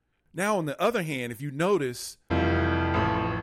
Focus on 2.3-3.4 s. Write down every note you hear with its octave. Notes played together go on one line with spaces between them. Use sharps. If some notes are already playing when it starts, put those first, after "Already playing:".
Already playing: F1 F2 E3 G3 F4
A1 A2 F3